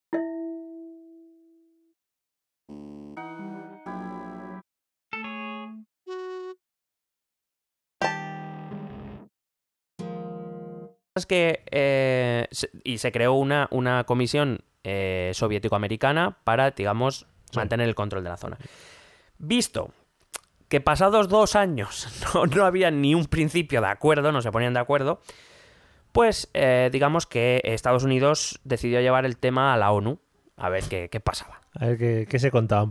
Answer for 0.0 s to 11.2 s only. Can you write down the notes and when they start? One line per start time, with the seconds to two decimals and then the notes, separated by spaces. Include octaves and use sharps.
0.13 E4 E5
2.69 D2
3.17 E3 D#4 F#5
3.39 G3
3.86 A#1 F#3 E4 G4
5.13 A3 A4
5.24 G#4 C#5
6.07 F#4
8.02 D#3 G3 G4 A5
8.71 D#3 G3 G#3
8.90 F#1 C2 G#3
9.99 D#2 F3 G#3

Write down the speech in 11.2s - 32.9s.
es que, eh, se- y se creó una, una comisión eh, soviético-americana para, digamos, mantener el control de la zona. Visto que pasados dos años no, no había ni un principio de acuerdo, no se ponían de acuerdo, pues eh, digamos que Estados Unidos decidió llevar el tema a la ONU a ver qué, qué pasaba. A ver qué, qué se contaban